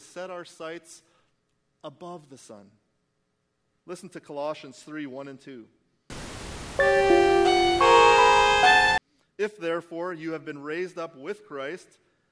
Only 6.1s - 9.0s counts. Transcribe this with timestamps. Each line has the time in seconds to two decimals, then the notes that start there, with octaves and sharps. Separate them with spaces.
6.79 G4 C#5 A6
7.10 F4
7.45 F#5
7.81 G#4 A#4 C5 G#5 C#6
8.18 B5
8.63 F#5 A5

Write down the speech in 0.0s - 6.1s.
set our sights above the sun. Listen to Colossians 3 1 and 2.